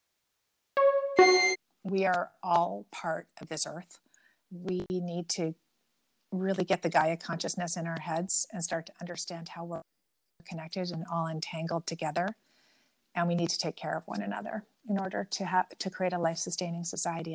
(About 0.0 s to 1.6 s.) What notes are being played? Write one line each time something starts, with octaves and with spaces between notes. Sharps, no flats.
C#5
F#4 C7